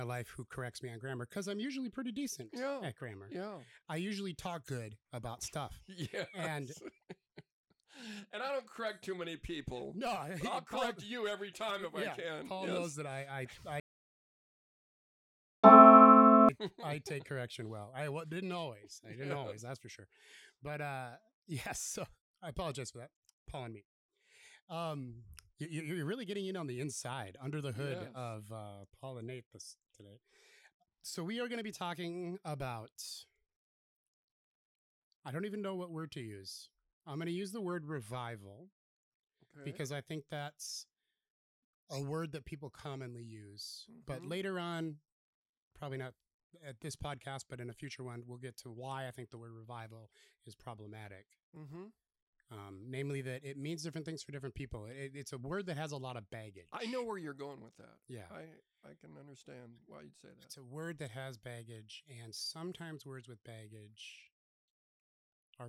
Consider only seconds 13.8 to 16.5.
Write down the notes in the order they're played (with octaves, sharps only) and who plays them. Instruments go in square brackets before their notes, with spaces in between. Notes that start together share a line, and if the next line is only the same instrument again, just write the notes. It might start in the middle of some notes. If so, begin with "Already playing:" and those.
[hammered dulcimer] A3 C4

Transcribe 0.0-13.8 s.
life who corrects me on grammar because I'm usually pretty decent Yeah. at grammar. Yeah. I usually talk good about stuff. Yeah. And- and I don't correct too many people. No, I'll correct you every time if yeah, I can. Paul Yes. knows that I, I